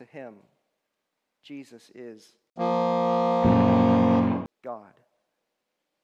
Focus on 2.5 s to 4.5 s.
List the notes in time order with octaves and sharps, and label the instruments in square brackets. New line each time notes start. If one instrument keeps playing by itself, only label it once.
[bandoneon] F3 A#3
[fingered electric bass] F#2 A#2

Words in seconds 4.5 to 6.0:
God.